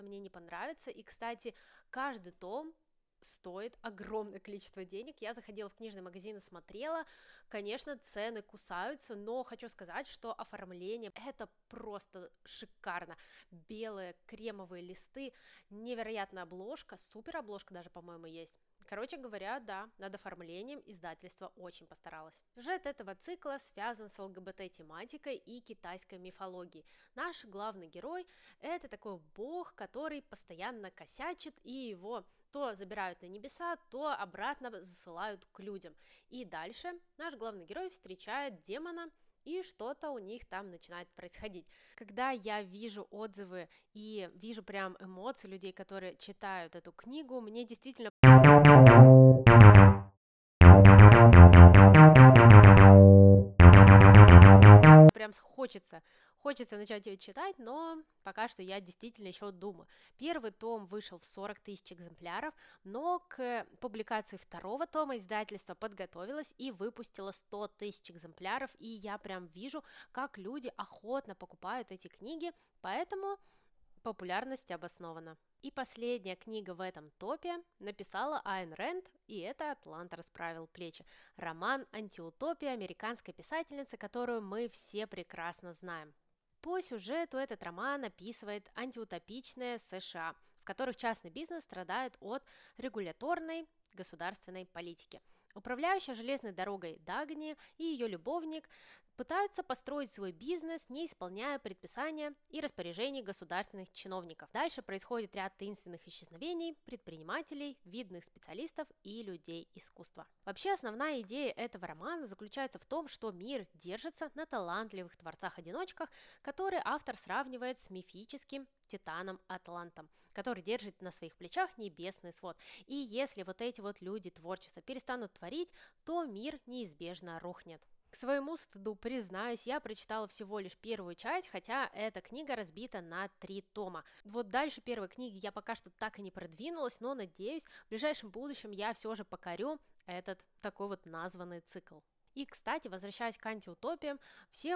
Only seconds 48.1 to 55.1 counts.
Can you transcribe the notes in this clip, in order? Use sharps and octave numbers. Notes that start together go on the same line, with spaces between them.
C3
D3
D3
C3
A#2
C3
A#2
G#2
G2
F2
G2
G2
G#2
A#2
F2
F2
G2
D#3
C3
A#2
G#2
G2
G2
F2
G2
G2
G2
G#2
F2
G2
G#2
D#3